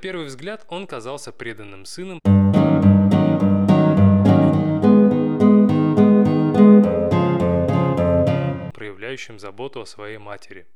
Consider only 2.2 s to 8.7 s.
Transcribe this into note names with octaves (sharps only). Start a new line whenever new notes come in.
G2
D#3 F#3 A#3 C#4
G2
D#3 F#3 A#3 C#4
G2
D#3 F#3 A#3 C#4
G2
D#3 F#3 A#3 C#4
D#3
G#3 B3
D#3
G#3 B3
D#3
G#3 B3
D#3
G#3 B3
F2
C#3 F3
F2
C#3 F3
F2
C#3 F3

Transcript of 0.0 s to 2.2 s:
первый взгляд он казался преданным сыном,